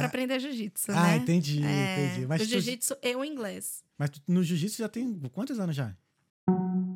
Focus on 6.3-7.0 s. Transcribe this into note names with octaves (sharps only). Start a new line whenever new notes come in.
F#3